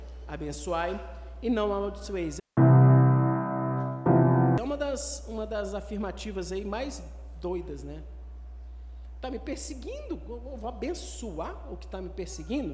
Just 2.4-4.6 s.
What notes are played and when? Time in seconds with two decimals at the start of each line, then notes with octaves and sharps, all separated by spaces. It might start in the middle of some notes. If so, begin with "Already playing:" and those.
2.57 C2 C3 E3
4.06 E2 C3 F3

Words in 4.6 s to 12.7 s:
É uma das, uma das afirmativas aí mais doidas, né? Está me perseguindo, eu vou abençoar o que está me perseguindo?